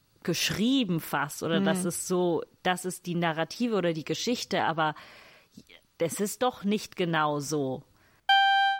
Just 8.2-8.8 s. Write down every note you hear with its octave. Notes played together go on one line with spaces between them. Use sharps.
G5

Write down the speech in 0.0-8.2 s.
geschrieben fast oder mhm. das ist so, das ist die Narrative oder die Geschichte, aber das ist doch nicht genau so.